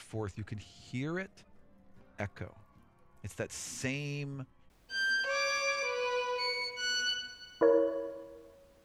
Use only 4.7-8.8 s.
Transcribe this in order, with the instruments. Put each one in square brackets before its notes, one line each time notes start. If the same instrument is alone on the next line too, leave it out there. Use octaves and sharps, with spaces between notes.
[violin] G6
C#5 D6
B4
C#7
F#6
[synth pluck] E4 A#4 C#5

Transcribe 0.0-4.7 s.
forth, you can hear it echo. It's that same